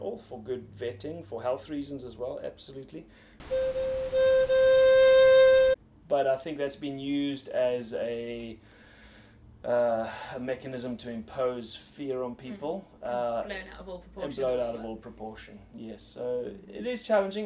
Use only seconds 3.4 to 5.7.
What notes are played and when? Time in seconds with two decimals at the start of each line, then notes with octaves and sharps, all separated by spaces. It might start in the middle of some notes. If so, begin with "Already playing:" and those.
3.50 C5
3.74 C5
4.11 C5
4.48 C5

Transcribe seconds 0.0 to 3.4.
All for good vetting for health reasons as well, absolutely.